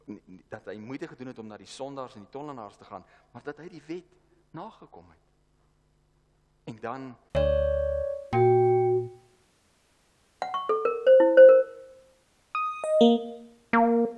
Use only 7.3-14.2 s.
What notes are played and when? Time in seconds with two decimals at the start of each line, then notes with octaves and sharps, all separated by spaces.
7.35 D2 C#5 D5
8.33 A#2 F#4 G5
10.42 F#5
10.54 C#6
10.69 A4
10.85 A#4
11.07 C5
11.20 E4
11.37 C5
11.49 A#4
12.55 D#6
12.84 D#5
13.01 A#3
13.73 A#3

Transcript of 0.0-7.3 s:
dat hy moeite gedoen het om na die sondaars en die tollenaars te gaan, maar dat hy die wet nagekom het. En dan